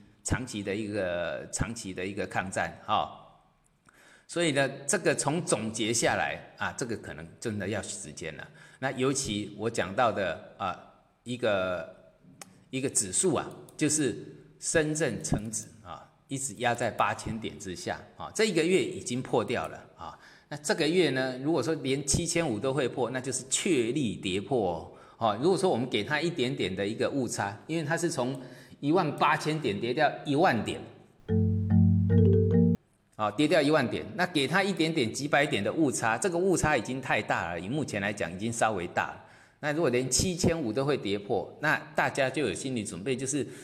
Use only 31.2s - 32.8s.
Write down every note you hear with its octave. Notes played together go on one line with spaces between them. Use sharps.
G2 F3 A3 A4
G2 F3 A3
G2 F3 A#3 A#4
A4
G4
A4
F3 A#3 A#4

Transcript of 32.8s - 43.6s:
啊，跌掉一万点，那给它一点点几百点的误差，这个误差已经太大了。以目前来讲，已经稍微大了。那如果连七千五都会跌破，那大家就有心理准备，就是，